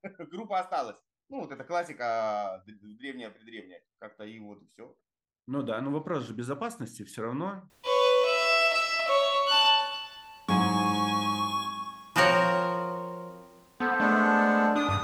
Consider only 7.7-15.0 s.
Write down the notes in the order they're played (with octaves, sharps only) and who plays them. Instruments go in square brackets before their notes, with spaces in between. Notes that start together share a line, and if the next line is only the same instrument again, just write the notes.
[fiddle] B4 C#5
E5
E5
C#5
A5 F#6
[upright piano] G#2 [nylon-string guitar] F#3 C4 E4 [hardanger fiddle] G#5 [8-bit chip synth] C#6
[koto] F3 C4 F#4 A#4 C#5
[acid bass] B3 [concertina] A4 C5
[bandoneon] G#3 B3 D4 [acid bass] A3
[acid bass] D4 [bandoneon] D#6
[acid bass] G2 [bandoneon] D#6